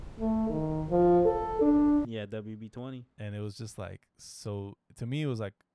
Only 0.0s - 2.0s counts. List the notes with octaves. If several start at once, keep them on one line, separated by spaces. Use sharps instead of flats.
A3
D#3
F3
A4
D4